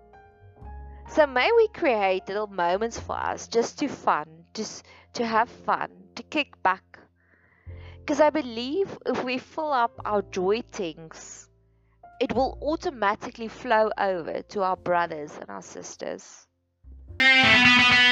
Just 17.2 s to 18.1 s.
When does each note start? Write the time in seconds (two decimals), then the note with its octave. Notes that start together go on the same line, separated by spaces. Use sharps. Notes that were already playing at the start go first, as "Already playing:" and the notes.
Already playing: C4
17.43 A3
17.52 B3
17.65 B3
17.79 B3
17.92 B3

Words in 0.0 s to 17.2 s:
So may we create little moments for us just to fun, just to have fun, to kick back. Because I believe if we fill up our joy tanks, it will automatically flow over to our brothers and our sisters.